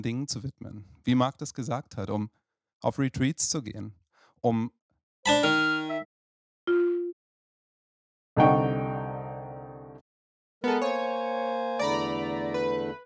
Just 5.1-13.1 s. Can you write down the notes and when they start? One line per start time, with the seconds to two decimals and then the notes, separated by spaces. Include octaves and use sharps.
5.26 D4 C5 A5 B5
5.44 D#3 F6
5.90 E5
6.67 F4
8.36 C2 D3 D#4 F#5 G5 C#6
10.64 G#3 B3 A4 A#4
10.82 A#3 C5 C#5 G#5
11.79 E2 D3 A3 D5 A#5 B5
12.54 B4